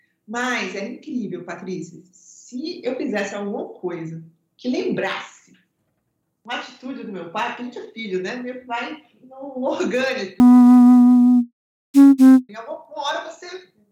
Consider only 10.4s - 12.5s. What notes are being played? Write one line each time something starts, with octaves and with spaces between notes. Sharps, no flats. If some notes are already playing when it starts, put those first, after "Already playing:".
Already playing: B3
C#4
C4